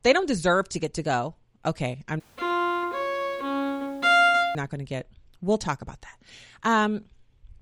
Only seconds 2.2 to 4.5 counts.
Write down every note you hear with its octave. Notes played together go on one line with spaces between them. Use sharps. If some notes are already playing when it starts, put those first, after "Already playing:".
F4
C#5
C#4
F5